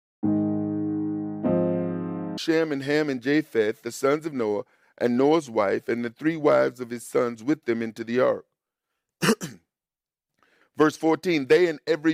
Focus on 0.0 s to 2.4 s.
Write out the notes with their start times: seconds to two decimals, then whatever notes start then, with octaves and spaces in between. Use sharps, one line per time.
0.23 G#2 D#3 G#3
1.43 G#2 F3 C4 D#4